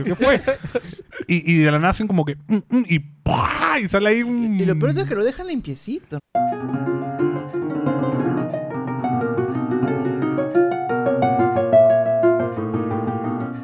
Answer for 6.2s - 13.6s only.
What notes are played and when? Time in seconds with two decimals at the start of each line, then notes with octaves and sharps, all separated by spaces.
6.35 B2 F5
6.52 G#4
6.60 C3
6.69 C#3 G#4
6.86 F4
7.02 F5
7.19 D3 F4
7.36 C5
7.53 F4
7.62 D#3
7.70 D3 C#4
7.86 C#3 C5
7.99 C3
8.03 C5
8.12 B2
8.19 G#4
8.25 F3
8.37 D#3 D#5
8.53 D#5
8.70 C3 A#4
8.87 C3 A#4
8.99 B2
9.04 F#5
9.13 A#2
9.21 A#4
9.37 A#2 F#4
9.48 C3
9.55 B2 D#4
9.71 C3 F#4
9.83 C#3 A4
9.95 C3
10.05 F#4
10.22 D#4
10.38 C#5
10.55 F4
10.71 F#5
10.89 B2 A#4
11.06 C3 C#5
11.22 A#2 F#5
11.39 A#2 F4
11.55 A#2 C#5
11.72 A#2 E5
11.89 C#5
12.06 E5
12.23 F4
12.39 A#2 C5
12.57 A2 D#4
12.74 A#2 D#4
12.91 A2 G4
13.07 A#2 G4
13.24 B2 D#4
13.40 B2 C#4